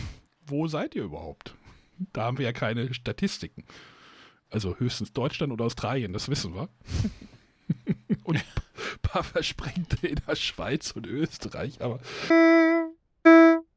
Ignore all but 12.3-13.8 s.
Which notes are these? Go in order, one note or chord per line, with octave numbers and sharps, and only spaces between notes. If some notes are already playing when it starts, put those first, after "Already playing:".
Already playing: E4
E4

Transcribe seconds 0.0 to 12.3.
Wo seid ihr überhaupt? Da haben wir ja keine Statistiken. Also höchstens Deutschland oder Australien, das wissen wir. und ein paar Versprengte in der Schweiz und Österreich, aber